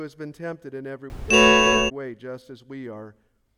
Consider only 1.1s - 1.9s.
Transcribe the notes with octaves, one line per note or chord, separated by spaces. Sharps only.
A3 F#4 B4 C#5 E7 F7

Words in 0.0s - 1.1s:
has been tempted in every